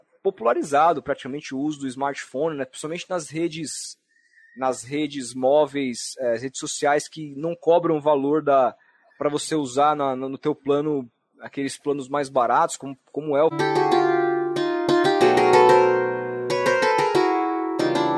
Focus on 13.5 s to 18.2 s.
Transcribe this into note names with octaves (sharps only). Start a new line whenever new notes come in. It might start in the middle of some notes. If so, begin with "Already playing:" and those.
Already playing: D3 E4
G4 A4
F#4 G#4
F4 G4
D#4 F4
D#4 F4
F4 G4
B2 F#3 A3 F#4 G#4
G#4 A#4
A4 B4
A#4 C5
B4 C#5
A#4 C5
A4 B4
G#4 A#4
E4 F#4
C#3 E3 G3 A#3 D#4 F4
D4 E4